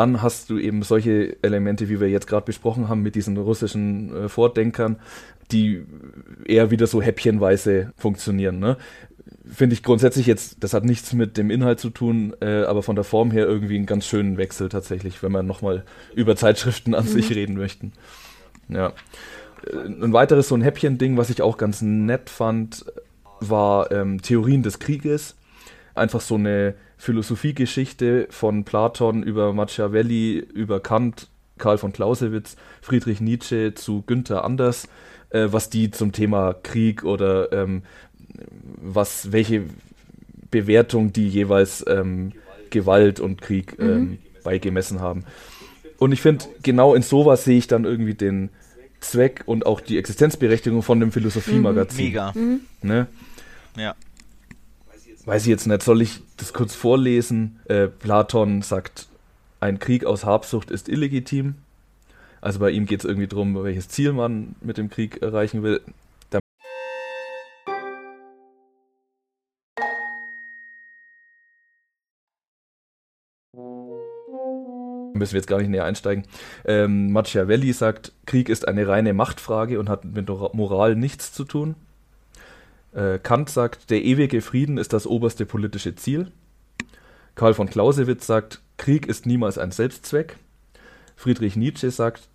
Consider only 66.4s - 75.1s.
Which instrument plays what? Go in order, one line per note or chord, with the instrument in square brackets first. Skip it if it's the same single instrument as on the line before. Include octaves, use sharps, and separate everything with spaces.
[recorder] C5 [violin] A5 A#5
[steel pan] G4 D6
[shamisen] A#3 G#5 [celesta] A#6
[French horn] B2
A#4
C4
B3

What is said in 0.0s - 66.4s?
dann hast du eben solche Elemente, wie wir jetzt gerade besprochen haben, mit diesen russischen äh, Vordenkern, die eher wieder so häppchenweise funktionieren. Ne? Finde ich grundsätzlich jetzt, das hat nichts mit dem Inhalt zu tun, äh, aber von der Form her irgendwie einen ganz schönen Wechsel tatsächlich, wenn wir nochmal über Zeitschriften an mhm. sich reden möchten. Ja. Äh, ein weiteres so ein Häppchen-Ding, was ich auch ganz nett fand, war ähm, Theorien des Krieges. Einfach so eine Philosophiegeschichte von Platon über Machiavelli, über Kant, Karl von Clausewitz, Friedrich Nietzsche zu Günther Anders, äh, was die zum Thema Krieg oder ähm, was, welche Bewertung die jeweils ähm, Gewalt und Krieg mhm. ähm, beigemessen haben. Und ich finde, genau in sowas sehe ich dann irgendwie den Zweck und auch die Existenzberechtigung von dem Philosophiemagazin. Mhm. Mega. Mhm. Ne? Ja. Weiß ich jetzt nicht, soll ich das kurz vorlesen? Äh, Platon sagt, ein Krieg aus Habsucht ist illegitim. Also bei ihm geht es irgendwie darum, welches Ziel man mit dem Krieg erreichen will. Da